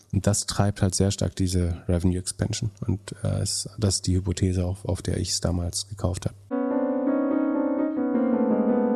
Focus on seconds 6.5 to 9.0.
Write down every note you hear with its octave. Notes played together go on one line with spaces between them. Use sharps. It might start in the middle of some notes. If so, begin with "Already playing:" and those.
Already playing: B3 C#4
C4 D4
C#4 D#4
C#4 D#4
C4 D4
C#4 D#4
B3 C#4
A#3 C4
A3 B3
G#3 A#3
A3 B3